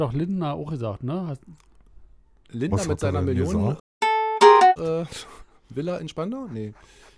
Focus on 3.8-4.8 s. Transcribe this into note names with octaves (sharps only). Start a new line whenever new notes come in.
A4
G4 G#4 A#4 C6
F#4